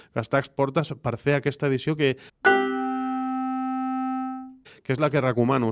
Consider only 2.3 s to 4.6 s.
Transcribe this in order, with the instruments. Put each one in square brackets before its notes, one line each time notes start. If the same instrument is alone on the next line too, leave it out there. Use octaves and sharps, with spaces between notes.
[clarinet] C4 [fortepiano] G4 F#6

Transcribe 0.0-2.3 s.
gastar exportes per fer aquesta edició que,